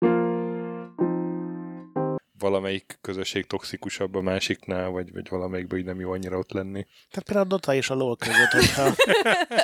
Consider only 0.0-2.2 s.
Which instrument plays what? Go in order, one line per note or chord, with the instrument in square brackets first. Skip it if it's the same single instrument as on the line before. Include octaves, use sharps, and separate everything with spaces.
[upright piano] F3 A#3 F4
F3 C4 D#4
D#3 C4 G4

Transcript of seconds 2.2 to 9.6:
valamelyik közösség toxikusabb a másiknál, vagy, vagy valamelyikben így nem jó annyira ott lenni. Tehát például a Dota és a LoL között, hogyha